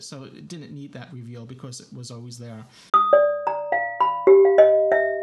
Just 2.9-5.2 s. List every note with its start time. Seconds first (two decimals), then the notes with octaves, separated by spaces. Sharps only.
2.94 D#6
3.13 D5
3.47 A#5
3.72 F5
4.01 B5
4.27 G4
4.45 F5
4.58 D#5
4.92 E5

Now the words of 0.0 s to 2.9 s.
So it didn't need that reveal because it was always there,